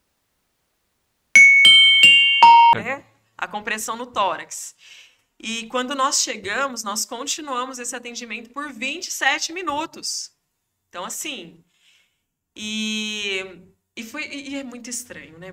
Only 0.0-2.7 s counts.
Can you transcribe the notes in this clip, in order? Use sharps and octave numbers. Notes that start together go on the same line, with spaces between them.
C#7
G7
F7
A#5